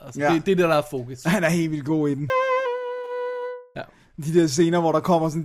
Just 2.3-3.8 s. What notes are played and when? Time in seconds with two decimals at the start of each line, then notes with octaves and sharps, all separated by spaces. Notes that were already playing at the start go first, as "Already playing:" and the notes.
Already playing: C5
2.65 B4
3.08 B4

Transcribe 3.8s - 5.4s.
Ja. De der scener, hvor der kommer sådan...